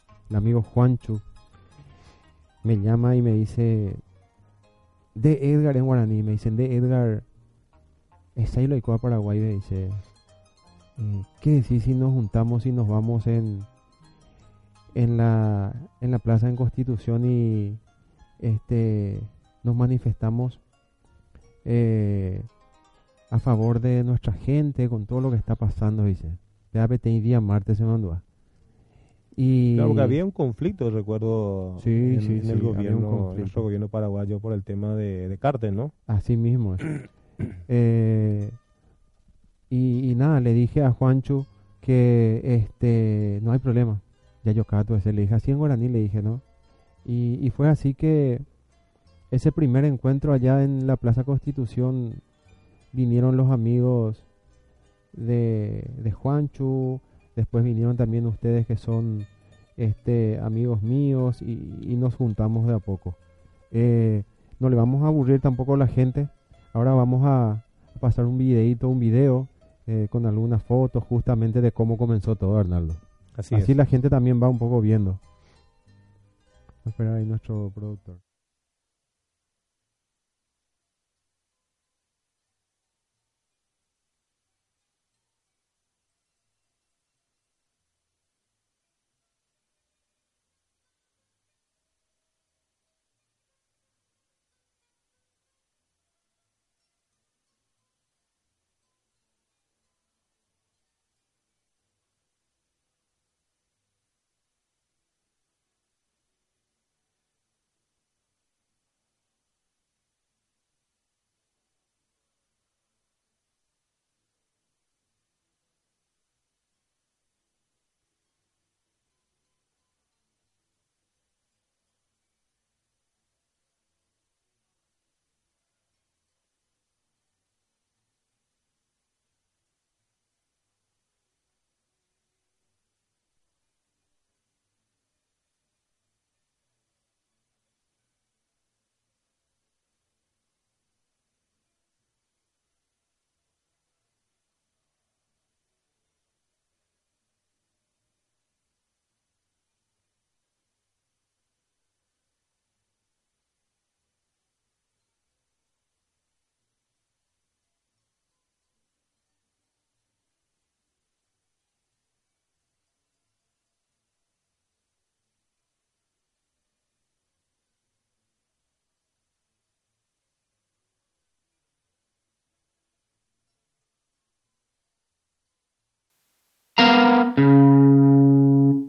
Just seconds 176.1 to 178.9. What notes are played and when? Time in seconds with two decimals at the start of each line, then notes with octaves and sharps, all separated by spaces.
176.78 B3 A#4 F5 A#5
177.37 C#3